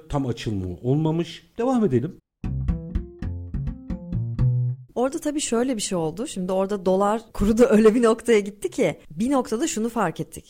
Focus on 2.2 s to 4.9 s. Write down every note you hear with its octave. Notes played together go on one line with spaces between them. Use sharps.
C2
E3
F4
F2
C#3
C4
F3
A#2
B2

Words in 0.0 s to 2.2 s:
Tam açılma olmamış. Devam edelim.